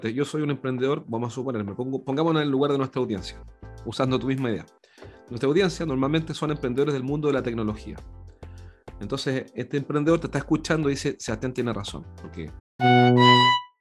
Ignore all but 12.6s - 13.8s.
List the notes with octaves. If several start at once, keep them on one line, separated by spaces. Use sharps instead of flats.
B2 F#5
B5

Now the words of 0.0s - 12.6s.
Yo soy un emprendedor, vamos a suponerme, pongámonos en el lugar de nuestra audiencia, usando tu misma idea. Nuestra audiencia normalmente son emprendedores del mundo de la tecnología. Entonces, este emprendedor te está escuchando y dice, Sebastián tiene razón, porque